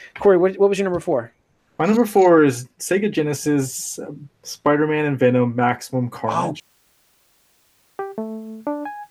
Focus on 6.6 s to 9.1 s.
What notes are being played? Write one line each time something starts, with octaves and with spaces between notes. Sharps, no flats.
G4
A3
D4
G#5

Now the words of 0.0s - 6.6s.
Corey, what, what was your number four? My number four is Sega Genesis, um, Spider-Man and Venom, Maximum Oh Carnage.